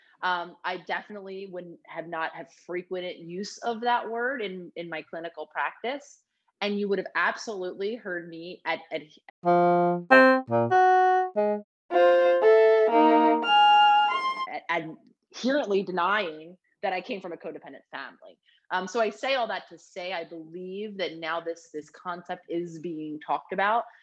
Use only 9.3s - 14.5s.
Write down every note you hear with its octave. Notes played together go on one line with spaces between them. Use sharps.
F3
C4
A#2
F#4
G#3
F4 C5
A4 E5
A#3 D#4
G#5 F6
C6